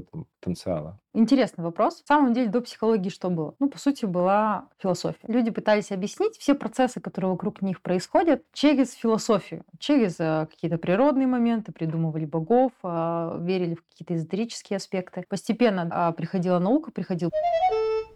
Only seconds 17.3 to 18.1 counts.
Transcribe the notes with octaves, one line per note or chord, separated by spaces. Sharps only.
D#5
F5
E5
F#5
A4